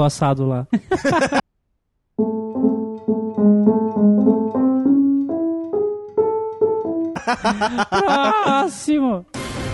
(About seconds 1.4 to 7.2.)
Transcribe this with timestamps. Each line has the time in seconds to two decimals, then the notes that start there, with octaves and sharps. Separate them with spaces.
2.18 A3
2.55 C4
2.63 A3
3.08 A3
3.37 G#3
3.66 A3
3.96 G#3
4.18 C4
4.26 A3
4.55 C4
4.85 C#4
5.29 E4
5.73 G#4
6.17 A4
6.61 A4
6.85 E4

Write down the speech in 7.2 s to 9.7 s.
Próximo!